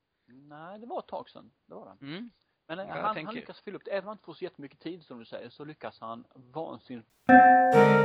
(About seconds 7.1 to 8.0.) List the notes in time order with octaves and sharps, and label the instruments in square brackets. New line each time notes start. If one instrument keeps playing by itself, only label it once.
[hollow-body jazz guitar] C4 [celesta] F#5 G6 A6
[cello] D3 G#3 [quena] A#4